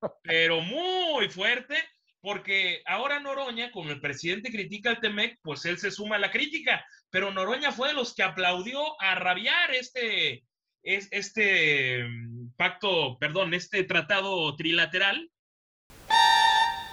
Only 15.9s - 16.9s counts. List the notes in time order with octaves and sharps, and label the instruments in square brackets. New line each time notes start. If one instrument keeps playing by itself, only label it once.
[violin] G5 A#5 [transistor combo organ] A5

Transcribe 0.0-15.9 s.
Pero muy fuerte, porque ahora Noroña, como el presidente critica al Temec, pues él se suma a la crítica, pero Noroña fue de los que aplaudió a rabiar este, este mm, pacto, perdón, este tratado trilateral,